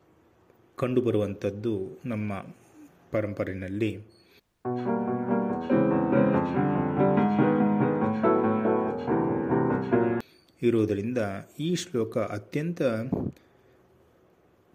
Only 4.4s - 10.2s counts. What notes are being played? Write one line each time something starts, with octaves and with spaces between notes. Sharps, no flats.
B2
G3 A#3
B2
G3 A#3
E2
C#3 E3 G#3 C4
E2
C#3 E3 G#3 C4
F2
D3 G3
F2
D3 G3
G#2
D#3 G#3 B3
G#2
D#3 G#3 B3
A2
F#3 B3 E4 A4
A2
F#3 B3 E4 A4
E1
D2 C3 E3
E1
D2 C3 E3
C2
A#2 F#3 A#3